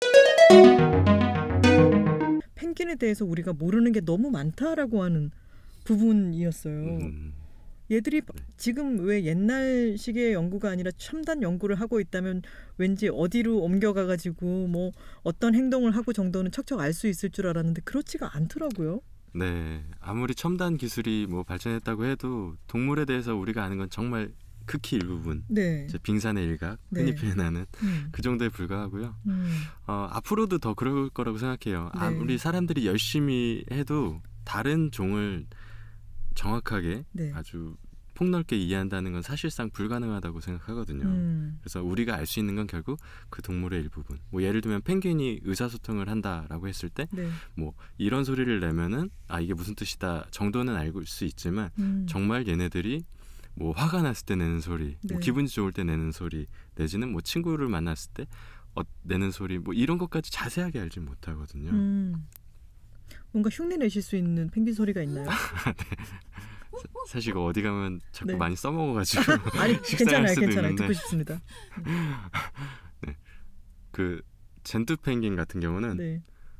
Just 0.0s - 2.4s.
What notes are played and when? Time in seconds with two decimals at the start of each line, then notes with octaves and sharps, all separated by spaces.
0.02 B4
0.14 C#5
0.26 D#5
0.38 E5
0.50 G#3 F#4 F#5
0.64 B3
0.78 D#3
0.93 F#2
1.07 G#3
1.21 B3
1.35 D#3
1.50 F#2
1.64 B3 D#4 B4
1.78 D#3
1.92 G#3
2.06 D#3
2.20 D#4